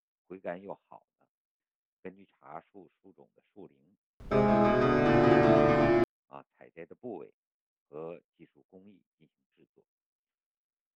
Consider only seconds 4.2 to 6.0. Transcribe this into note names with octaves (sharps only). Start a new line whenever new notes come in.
C3 G#3
A2
B2
B2 D3
A#2
B2
A#2
A2
A2
A#2
A#2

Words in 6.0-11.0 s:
啊、采摘的部位和技术工艺进行制作。